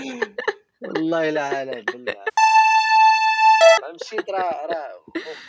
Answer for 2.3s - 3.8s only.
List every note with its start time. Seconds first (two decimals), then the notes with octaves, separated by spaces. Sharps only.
2.37 A5
3.61 E5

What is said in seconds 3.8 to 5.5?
مشيت راه راه